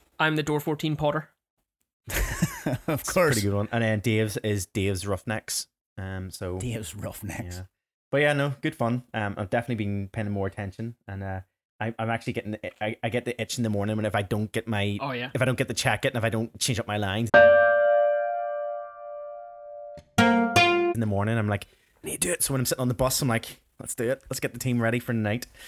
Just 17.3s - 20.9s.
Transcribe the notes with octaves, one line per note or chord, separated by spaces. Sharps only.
D5 F5 G6
A#3
F4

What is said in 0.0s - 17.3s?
I'm the door fourteen Potter. of course. Pretty good one. And then Dave's is Dave's Roughnecks. Um, so Dave's Roughnecks. Yeah. But yeah, no, good fun. Um, I've definitely been paying more attention, and uh, I, I'm actually getting, the, I, I get the itch in the morning when if I don't get my, Oh yeah. if I don't get the check it, and if I don't change up my lines